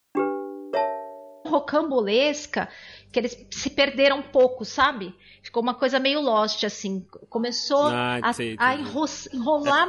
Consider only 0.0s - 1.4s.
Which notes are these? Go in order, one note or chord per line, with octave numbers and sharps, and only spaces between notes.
D4 G4 B4
A#4 C#5 E5 A5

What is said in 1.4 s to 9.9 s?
rocambolesca que eles se perderam um pouco, sabe? Ficou uma coisa meio lost, assim. Começou Ah, a, sei, a enro- enrolar